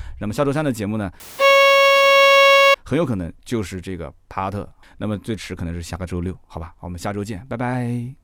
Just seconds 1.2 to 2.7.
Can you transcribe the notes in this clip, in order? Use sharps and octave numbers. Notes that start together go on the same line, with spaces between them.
C#5